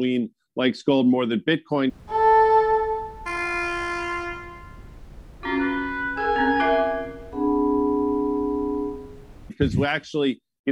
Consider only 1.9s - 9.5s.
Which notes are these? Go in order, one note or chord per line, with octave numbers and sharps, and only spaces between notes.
A4
F4
C#4 F4 F#4
B4
G#4 A#4 G#5
C4 C#4 A#4
F4 A#4 E5
C4 D4 G#4 F#5 A5 B5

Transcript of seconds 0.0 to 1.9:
Wien likes gold more than Bitcoin